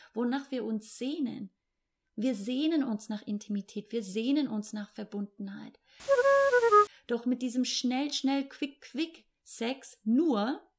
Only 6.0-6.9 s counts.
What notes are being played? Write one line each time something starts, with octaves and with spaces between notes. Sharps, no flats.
C#5
B4
C#5
B4
A#4
G#4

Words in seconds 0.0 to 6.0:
wonach wir uns sehnen. Wir sehnen uns nach Intimität, wir sehnen uns nach Verbundenheit.